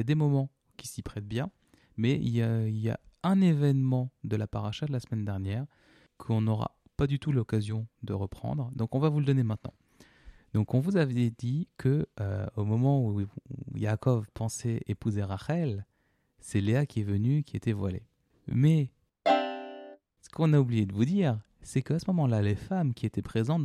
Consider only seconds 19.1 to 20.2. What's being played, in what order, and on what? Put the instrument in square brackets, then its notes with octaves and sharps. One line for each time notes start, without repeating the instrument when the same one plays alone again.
[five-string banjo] C4 D4 G4 E5 F5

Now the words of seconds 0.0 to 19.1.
y a des moments qui s'y prêtent bien, mais il y, a, un événement de la paracha de la semaine dernière qu'on n'aura pas du tout l'occasion de reprendre, donc on va vous le donner maintenant. Donc on vous avait dit que euh, au moment où, Yaakov pensait épouser Rachel, c'est Léa qui est venue, qui était voilée. Mais